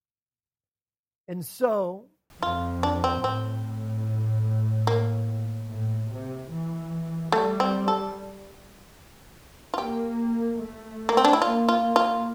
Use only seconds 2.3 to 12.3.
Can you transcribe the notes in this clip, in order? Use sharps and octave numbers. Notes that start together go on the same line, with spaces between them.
F2 F4
D4
C4
A2 C4
A#3
A2
C3
E3
G3 A3
C4
A4
F4
A#3 G4
A3
A#3
C4
D4
E4
A#3 F4
F4
A#3
F4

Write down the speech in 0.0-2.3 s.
And so,